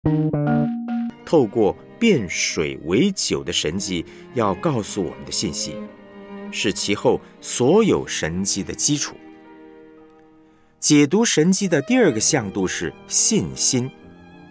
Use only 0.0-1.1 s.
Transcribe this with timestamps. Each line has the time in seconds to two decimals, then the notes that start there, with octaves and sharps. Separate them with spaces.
0.05 D#3 D4
0.33 D3
0.47 A#3
0.88 A#3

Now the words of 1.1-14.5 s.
透过变水为酒的神迹，要告诉我们的信息，是其后所有神迹的基础。解读神迹的第二个向度是信心。